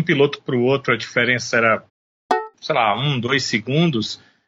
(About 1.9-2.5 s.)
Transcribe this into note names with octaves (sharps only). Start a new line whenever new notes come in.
F#4 A4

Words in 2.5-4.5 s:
sei lá, um, dois segundos